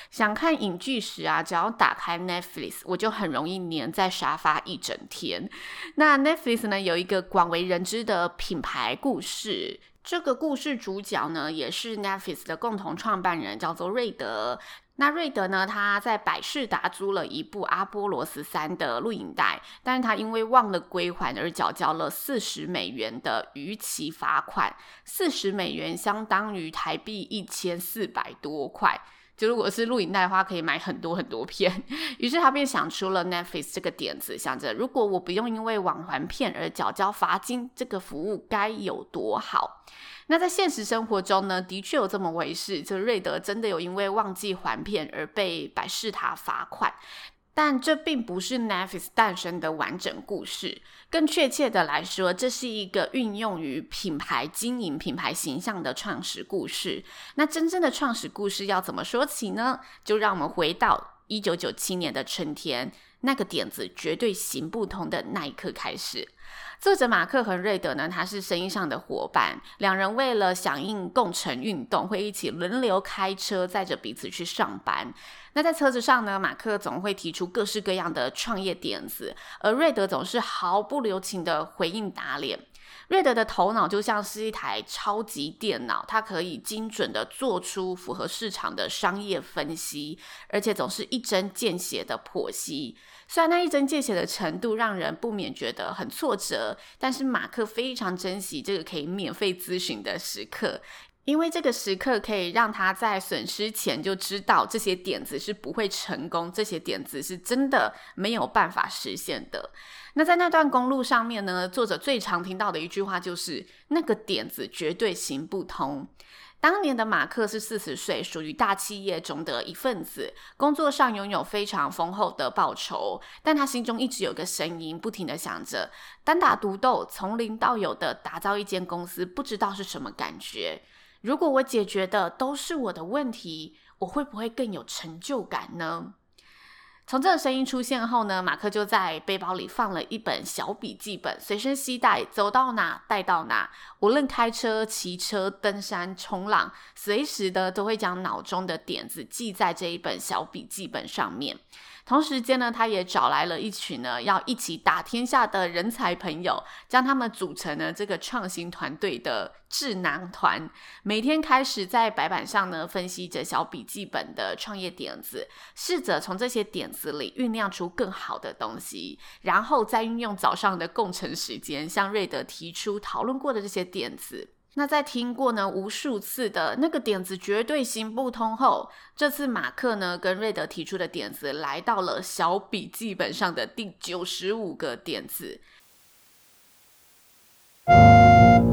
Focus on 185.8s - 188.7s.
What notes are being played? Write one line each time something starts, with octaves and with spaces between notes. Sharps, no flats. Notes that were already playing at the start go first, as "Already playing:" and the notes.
G#1 D#2 F5
A#1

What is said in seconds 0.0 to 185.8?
想看影剧时啊，只要打开 Netflix，我就很容易黏在沙发一整天。那 Netflix 呢，有一个广为人知的品牌故事，这个故事主角呢也是 Netflix 的共同创办人，叫做瑞德。那瑞德呢，他在百事达租了一部《阿波罗十三》的录影带，但是他因为忘了归还而缴交了四十美元的逾期罚款，四十美元相当于台币一千四百多块。就如果是录影带的话，可以买很多很多片。于是他便想出了 Netflix 这个点子，想着如果我不用因为忘还片而缴交罚金，这个服务该有多好。那在现实生活中呢，的确有这么回事，就瑞德真的有因为忘记还片而被百事塔罚款，但这并不是 Netflix 诞生的完整故事。更确切的来说，这是一个运用于品牌经营、品牌形象的创始故事。那真正的创始故事要怎么说起呢？就让我们回到一九九七年的春天，那个点子绝对行不通的那一刻开始。作者马克和瑞德呢，他是生意上的伙伴，两人为了响应共乘运动，会一起轮流开车载着彼此去上班。那在车子上呢，马克总会提出各式各样的创业点子，而瑞德总是毫不留情的回应打脸。瑞德的头脑就像是一台超级电脑，它可以精准的做出符合市场的商业分析，而且总是一针见血的剖析。虽然那一针见血的程度让人不免觉得很挫折，但是马克非常珍惜这个可以免费咨询的时刻。因为这个时刻可以让他在损失前就知道这些点子是不会成功，这些点子是真的没有办法实现的。那在那段公路上面呢，作者最常听到的一句话就是：“那个点子绝对行不通。”当年的马克是四十岁，属于大企业中的一份子，工作上拥有非常丰厚的报酬，但他心中一直有个声音，不停地想着：单打独斗，从零到有的打造一间公司，不知道是什么感觉。如果我解决的都是我的问题，我会不会更有成就感呢？从这个声音出现后呢，马克就在背包里放了一本小笔记本，随身携带，走到哪带到哪。无论开车、骑车、登山、冲浪，随时的都会将脑中的点子记在这一本小笔记本上面。同时间呢，他也找来了一群呢要一起打天下的人才朋友，将他们组成了这个创新团队的智囊团。每天开始在白板上呢分析着小笔记本的创业点子，试着从这些点子里酝酿出更好的东西，然后再运用早上的共乘时间，向瑞德提出讨论过的这些点子。那在听过呢无数次的那个点子绝对行不通后，这次马克呢跟瑞德提出的点子来到了小笔记本上的第九十五个点子。